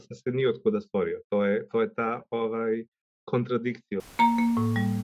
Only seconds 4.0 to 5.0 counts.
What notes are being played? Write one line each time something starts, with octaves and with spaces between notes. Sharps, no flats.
A#3 A#5
A#3
A2
G3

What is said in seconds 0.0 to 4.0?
sam se ni od kuda stvorio. To je, to je ta ovaj, kontradikcija